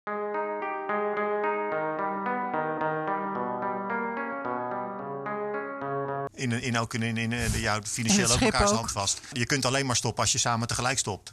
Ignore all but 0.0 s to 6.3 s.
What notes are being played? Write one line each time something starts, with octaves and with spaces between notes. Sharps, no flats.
G#3
D#4
G4
G#3
G#3
D#4
D#3
G3
B3
D#3
D#3
G3
B2
G3
A#3
C#4
B2
G3
C#3
G#3
C#4
C#3
C#3